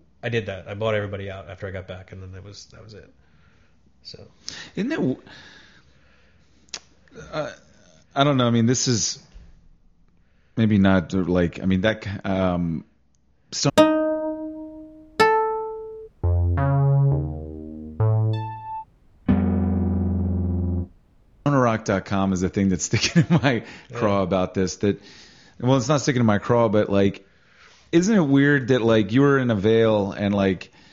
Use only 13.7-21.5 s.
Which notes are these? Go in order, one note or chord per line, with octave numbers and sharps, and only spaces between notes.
D#4
A4
F2
C#3
D#2
A2
A5
F2 G3 B3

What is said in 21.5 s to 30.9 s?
is the thing that's sticking in my craw about this. That well, it's not sticking in my craw, but like, isn't it weird that like you were in Avail and like